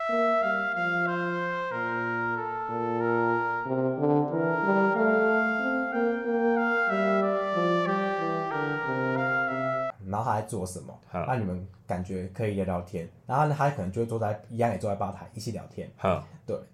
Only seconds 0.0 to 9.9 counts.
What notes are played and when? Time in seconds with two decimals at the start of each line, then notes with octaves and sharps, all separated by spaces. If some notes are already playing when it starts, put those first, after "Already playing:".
Already playing: E5
0.09 A#3
0.42 G3 F5
0.74 F3 F5
1.07 C5
1.72 A#2 A#4
2.37 A4
2.69 A#2
3.01 A#4
3.66 C3
3.98 D3
4.31 E3 A#4
4.63 G3
4.95 A3 F5
5.60 C4
5.93 A#3 G5
6.25 A#3
6.57 F5
6.89 G3 E5
7.22 D5
7.54 F3
7.86 G3 G4
8.19 E3
8.51 D3 A#4
8.84 C3
9.16 F5
9.48 C3 E5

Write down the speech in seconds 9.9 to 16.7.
然后他在做什么，好那你们感觉可以聊聊天，然后呢他可能就会坐在一样也坐在吧台一起聊天，哼，对，